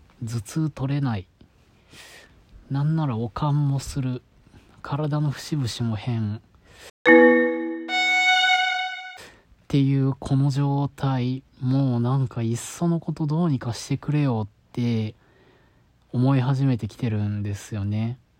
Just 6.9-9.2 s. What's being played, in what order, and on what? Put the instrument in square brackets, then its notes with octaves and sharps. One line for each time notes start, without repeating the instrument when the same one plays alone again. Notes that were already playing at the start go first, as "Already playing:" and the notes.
[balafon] B3 E4 B4
[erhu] F#5